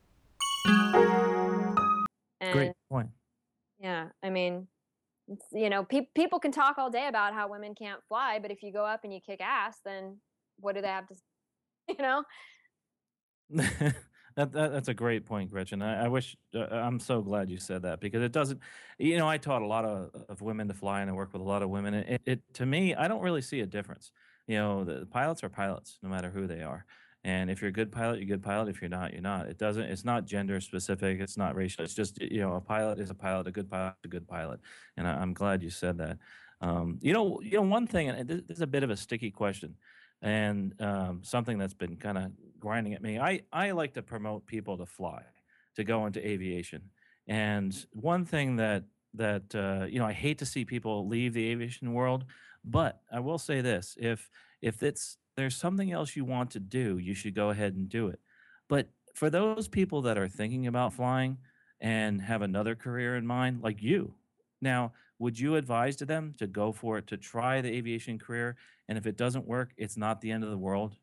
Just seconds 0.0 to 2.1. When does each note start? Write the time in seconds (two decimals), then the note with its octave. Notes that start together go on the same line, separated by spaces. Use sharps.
0.40 C#6 F#7
0.65 F#3 G#3
0.93 F#4 G#4 A#4
1.77 D#6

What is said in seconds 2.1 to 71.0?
And, great point. Yeah, I mean, you know, pe- people can talk all day about how women can't fly, but if you go up and you kick ass, then what do they have to, you know? that, that, that's a great point, Gretchen. I, I wish uh, I'm so glad you said that because it doesn't. You know, I taught a lot of, of women to fly, and I work with a lot of women. It, it to me, I don't really see a difference. You know, the pilots are pilots, no matter who they are. And if you're a good pilot, you're a good pilot. If you're not, you're not. It doesn't. It's not gender specific. It's not racial. It's just you know, a pilot is a pilot. A good pilot, a good pilot. And I, am glad you said that. Um, you know, you know, one thing, and this, this is a bit of a sticky question, and um, something that's been kind of grinding at me. I I like to promote people to fly, to go into aviation. And one thing that that uh, you know, I hate to see people leave the aviation world, but I will say this: if if it's there's something else you want to do, you should go ahead and do it. But for those people that are thinking about flying and have another career in mind, like you, now, would you advise to them to go for it, to try the aviation career? And if it doesn't work, it's not the end of the world.